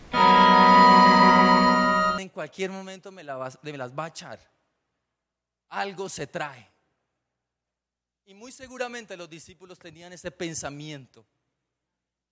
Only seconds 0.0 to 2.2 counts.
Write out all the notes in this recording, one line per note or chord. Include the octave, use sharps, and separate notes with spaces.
F#3 G3 B3 A#4 D#5 B5 F6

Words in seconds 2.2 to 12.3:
en cualquier momento me, me las va a echar, algo se trae. Y muy seguramente los discípulos tenían ese pensamiento